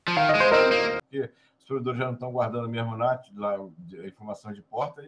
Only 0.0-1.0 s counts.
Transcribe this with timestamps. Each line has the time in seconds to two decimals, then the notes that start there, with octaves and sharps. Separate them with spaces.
0.08 F3
0.16 D#3 F5
0.29 D#5
0.35 G#3
0.40 C5
0.52 C4 A#4 D#5
0.71 A#3